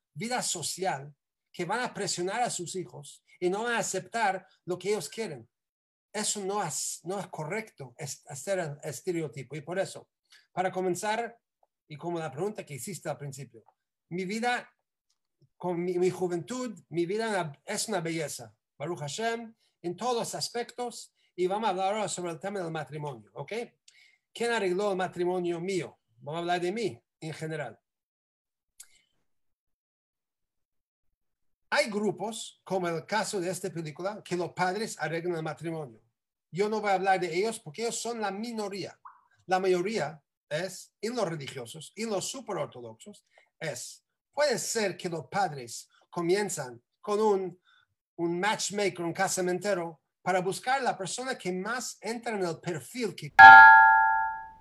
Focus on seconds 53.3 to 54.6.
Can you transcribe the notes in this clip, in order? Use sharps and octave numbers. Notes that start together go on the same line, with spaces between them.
G5 A5 F6 G#6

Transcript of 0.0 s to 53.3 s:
vida social, que van a presionar a sus hijos y no van a aceptar lo que ellos quieren. Eso no es, no es correcto, es hacer el estereotipo. Y por eso, para comenzar, y como la pregunta que hiciste al principio, mi vida, con mi, juventud, mi vida es una belleza. Baruch Hashem, en todos los aspectos. Y vamos a hablar ahora sobre el tema del matrimonio, ¿ok? ¿Quién arregló el matrimonio mío? Vamos a hablar de mí en general. Hay grupos, como el caso de esta película, que los padres arreglan el matrimonio. Yo no voy a hablar de ellos porque ellos son la minoría. La mayoría es, en los religiosos, en los superortodoxos, es, puede ser que los padres comienzan con un, un matchmaker, un casamentero, para buscar la persona que más entra en el perfil que